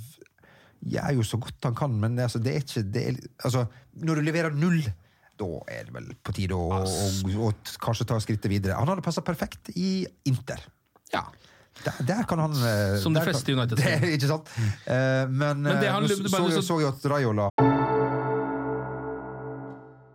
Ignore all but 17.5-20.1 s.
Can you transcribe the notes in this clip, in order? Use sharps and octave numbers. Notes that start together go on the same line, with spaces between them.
C2 C#3 C#4 A4 A5